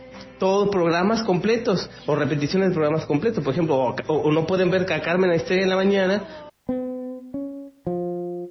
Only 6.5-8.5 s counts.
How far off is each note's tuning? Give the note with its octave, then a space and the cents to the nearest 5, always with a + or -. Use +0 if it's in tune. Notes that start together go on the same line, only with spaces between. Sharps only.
B3 +45
C#4 +10
F3 +10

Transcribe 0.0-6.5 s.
Todos programas completos o repeticiones de programas completos. Por ejemplo, o, no pueden ver que a Carmen Estrella en la mañana.